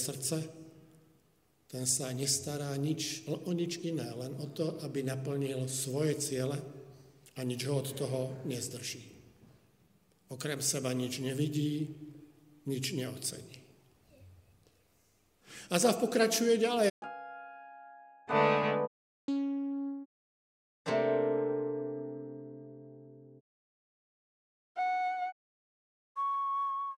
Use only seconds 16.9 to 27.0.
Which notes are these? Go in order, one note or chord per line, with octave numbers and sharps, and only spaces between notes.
F5 G#5
D3 G#3 A3 B3 D4 B4
C#4
C3 A3 A#3 C4 D4
F#5
C#6